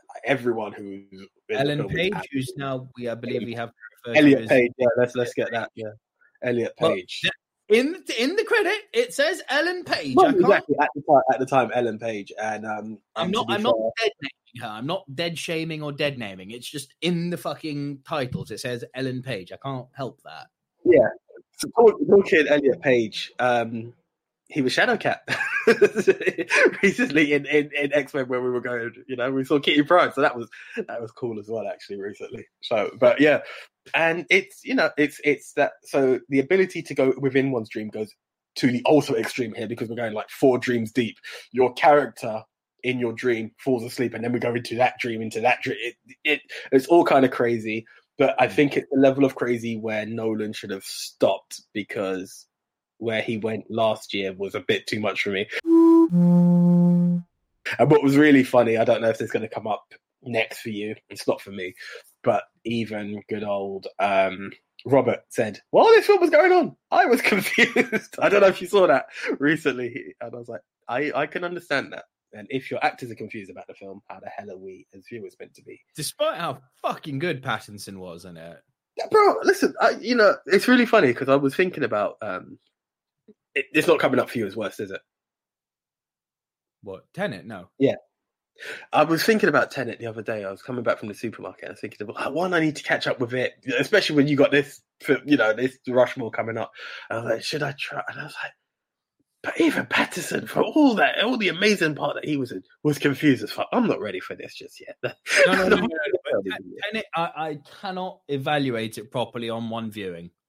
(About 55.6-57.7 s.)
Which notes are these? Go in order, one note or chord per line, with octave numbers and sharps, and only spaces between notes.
E4
F3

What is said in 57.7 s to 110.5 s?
And what was really funny, I don't know if this is going to come up next for you. It's not for me, but even good old um, Robert said, "While this film was going on, I was confused." I don't know if you saw that recently, and I was like, "I I can understand that." And if your actors are confused about the film, how the hell are we as viewers meant to be? Despite how fucking good Pattinson was in it. Yeah, bro, listen, I, you know, it's really funny because I was thinking about. um it, It's not coming up for you as worst, is it? What Tenet? No. Yeah. I was thinking about Tenet the other day. I was coming back from the supermarket. I was thinking, about, one, I need to catch up with it, especially when you got this, you know, this Rushmore coming up. And I was like, should I try? And I was like, but even Pattinson, for all that, all the amazing part that he was in, was confused as fuck. I'm not ready for this just yet. No, no, no, no, no, no. Tenet, I, I cannot evaluate it properly on one viewing.